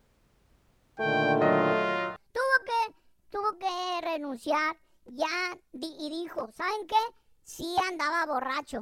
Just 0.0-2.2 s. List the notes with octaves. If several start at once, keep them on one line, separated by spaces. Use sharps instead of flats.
A#2 D3 D#3 A3 G5
F#3 F4 D#5